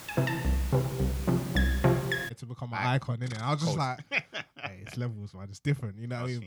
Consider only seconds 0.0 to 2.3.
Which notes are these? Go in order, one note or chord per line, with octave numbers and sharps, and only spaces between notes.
G#5
C3 E3
A5
C2
C3 E3
C2
C3 F3
C2 G#6
C3 F3
G#6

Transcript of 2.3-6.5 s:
I to become an I. icon in it. I was just Cold. like, hey, it's levels, man. It's different, you know what I mean?